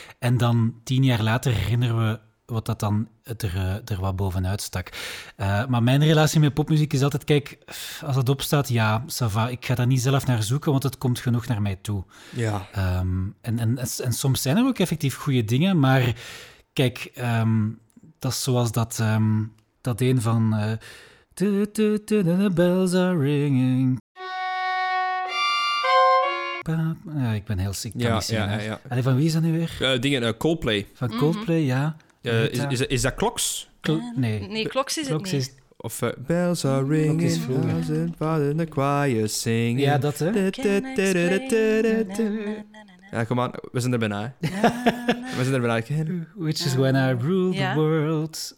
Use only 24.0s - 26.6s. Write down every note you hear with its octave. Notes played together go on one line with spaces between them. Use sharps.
F#4
F5 D6
C5 F#5 C6
F4 C#5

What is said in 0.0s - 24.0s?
En dan tien jaar later herinneren we wat dat dan er, eh, er wat bovenuit stak. Eh, maar mijn relatie met popmuziek is altijd, kijk, als het opstaat, ja, ça va. Ik ga daar niet zelf naar zoeken, want het komt genoeg naar mij toe. Ja. Ehm, en, en, en soms zijn er ook effectief goede dingen, maar kijk, ehm, dat is zoals dat, ehm, dat een van... eh, the bells are ringing.